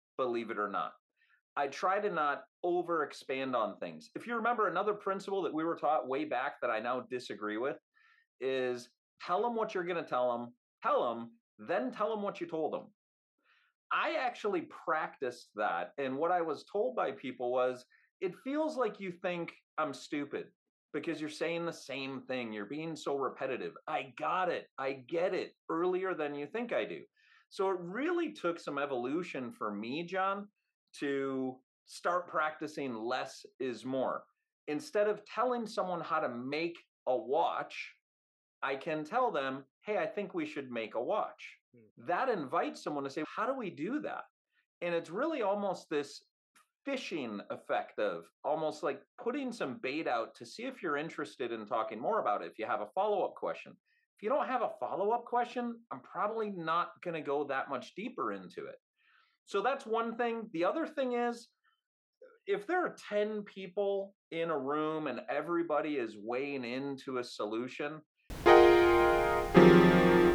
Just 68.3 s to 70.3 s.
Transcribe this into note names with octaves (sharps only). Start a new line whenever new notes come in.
F4 G#4 A#4 D#5 F#5 G5
D#3 F3 F#3 C4 G4 G#4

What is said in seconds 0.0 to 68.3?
believe it or not. I try to not over expand on things. If you remember another principle that we were taught way back that I now disagree with is tell them what you're going to tell them, tell them, then tell them what you told them. I actually practiced that. And what I was told by people was it feels like you think I'm stupid because you're saying the same thing. You're being so repetitive. I got it. I get it earlier than you think I do. So it really took some evolution for me, John, to start practicing less is more. Instead of telling someone how to make a watch, I can tell them, hey, I think we should make a watch. Hmm. That invites someone to say, how do we do that? And it's really almost this fishing effect of almost like putting some bait out to see if you're interested in talking more about it. If you have a follow up question, if you don't have a follow up question, I'm probably not going to go that much deeper into it. So that's one thing. The other thing is, if there are 10 people in a room and everybody is weighing into a solution,